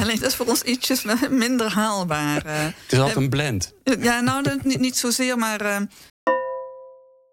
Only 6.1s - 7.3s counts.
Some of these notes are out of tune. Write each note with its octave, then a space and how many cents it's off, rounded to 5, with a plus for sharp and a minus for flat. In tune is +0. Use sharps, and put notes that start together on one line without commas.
C5 +0 E5 +0 B5 +0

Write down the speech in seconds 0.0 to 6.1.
Alleen dat is voor ons ietsjes minder haalbaar. het is altijd een blend. Ja, nou, dat, niet, niet zozeer, maar...